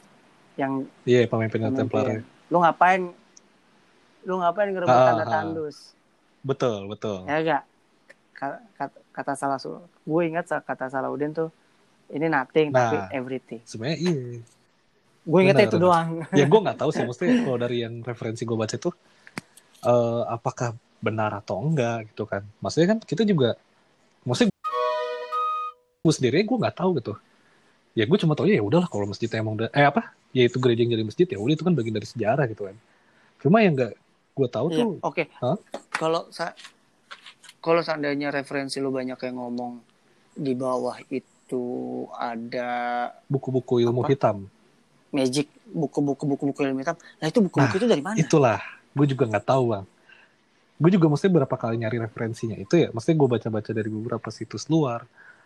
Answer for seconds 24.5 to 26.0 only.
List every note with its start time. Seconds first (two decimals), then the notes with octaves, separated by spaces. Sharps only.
24.64 D#6
24.71 B4 D#5 C#6
25.32 D#6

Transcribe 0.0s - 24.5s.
yang iya pemimpin pemimpin. Templar Lu ngapain? Lu ngapain ngerebut Ah, tanda ah. tandus? betul betul Ya enggak? Kata, kata salah gue ingat kata Salahuddin tuh ini nothing Nah. tapi everything. sebenarnya iya Gue ingetnya Benar, itu benar. doang. ya gue nggak tahu sih maksudnya kalau dari yang referensi gue baca itu eh, apakah benar atau enggak gitu kan maksudnya kan kita juga maksudnya